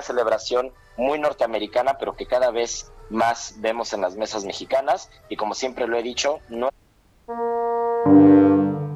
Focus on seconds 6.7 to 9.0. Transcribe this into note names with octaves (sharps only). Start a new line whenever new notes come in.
A#3
G2 D3